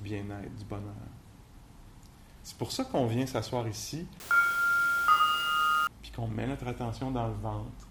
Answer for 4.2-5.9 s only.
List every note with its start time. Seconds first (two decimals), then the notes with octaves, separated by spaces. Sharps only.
4.31 F6
5.08 D#6